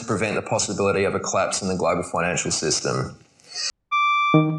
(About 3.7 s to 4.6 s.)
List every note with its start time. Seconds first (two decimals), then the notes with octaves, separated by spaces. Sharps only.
3.92 D6
4.34 D#3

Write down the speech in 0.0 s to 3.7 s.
prevent the possibility of a collapse in the global financial system.